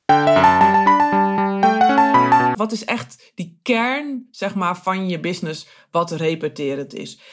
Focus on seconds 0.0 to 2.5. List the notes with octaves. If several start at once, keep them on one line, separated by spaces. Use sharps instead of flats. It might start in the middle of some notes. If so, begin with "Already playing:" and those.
D3 G5
E5
F#2
A5
G3 A5
A5
D4 B5
A5
G3
G3
A3 G5
F#5
C#4
A5
B2 B5
A5
B2